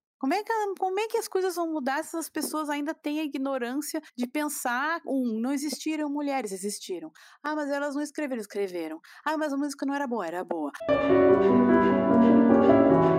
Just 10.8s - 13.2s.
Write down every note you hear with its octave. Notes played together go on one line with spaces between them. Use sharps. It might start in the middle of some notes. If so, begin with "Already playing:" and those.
Already playing: E5
C#4 D5
E4 F#4
G3
B3
G3 E4
C#4
A#3
D4
C#4 G4
E4
E3 F#4